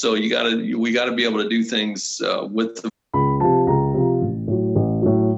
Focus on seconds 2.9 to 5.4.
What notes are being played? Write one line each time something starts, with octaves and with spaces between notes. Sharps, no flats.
C#2 B5
C3 F3 A5
C#2 A#5
C3 F3
A1
A2 F#3
A1
A2 F#3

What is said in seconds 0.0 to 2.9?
So you got to we got to be able to do things uh, with the